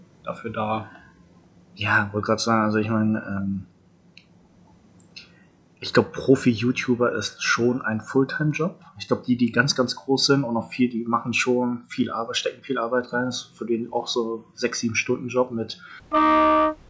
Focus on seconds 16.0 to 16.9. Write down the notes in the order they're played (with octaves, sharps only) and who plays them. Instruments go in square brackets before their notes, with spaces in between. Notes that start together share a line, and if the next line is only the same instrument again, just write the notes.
[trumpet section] D#4 D#5 D6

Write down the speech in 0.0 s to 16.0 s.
dafür da. Ja, wollte gerade sagen, also ich meine, ähm, ich glaube, Profi-YouTuber ist schon ein Fulltime-Job. Ich glaube, die, die ganz, ganz groß sind und auch viel, die machen schon viel Arbeit, stecken viel Arbeit rein. Ist für den auch so sechs, sieben Stunden Job mit